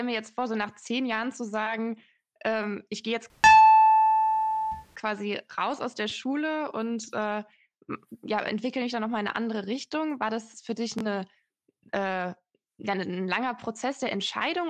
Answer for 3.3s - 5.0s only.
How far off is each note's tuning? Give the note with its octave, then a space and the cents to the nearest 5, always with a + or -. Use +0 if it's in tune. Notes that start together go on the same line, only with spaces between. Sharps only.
A5 -10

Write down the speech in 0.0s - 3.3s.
mir jetzt vor, so nach zehn Jahren zu sagen, ähm, ich gehe jetzt